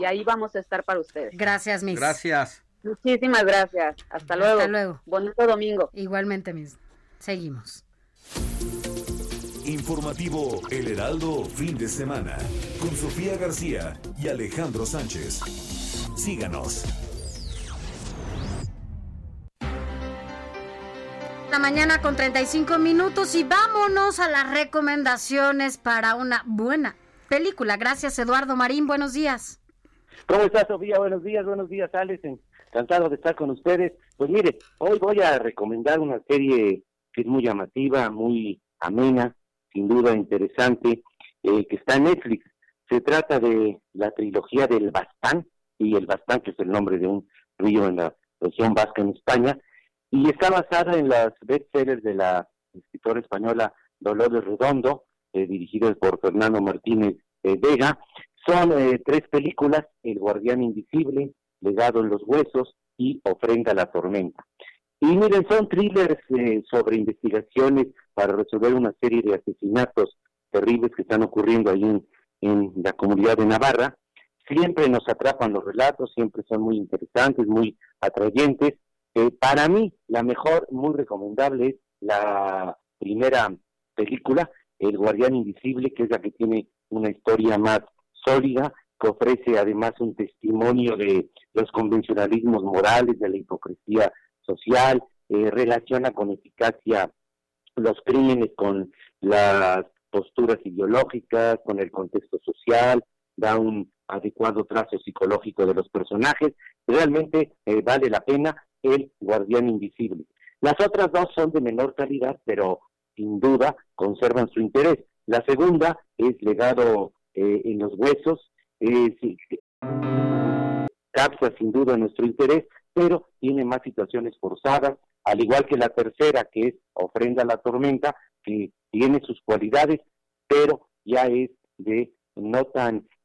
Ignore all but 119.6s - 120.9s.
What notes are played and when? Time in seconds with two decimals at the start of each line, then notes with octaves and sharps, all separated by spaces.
119.82 C3
119.89 D3
120.03 C3
120.17 D3
120.31 A#2
120.46 A#2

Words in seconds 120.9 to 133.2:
capta sin duda nuestro interés, pero tiene más situaciones forzadas, al igual que la tercera, que es Ofrenda a la Tormenta, que tiene sus cualidades, pero ya es de no tan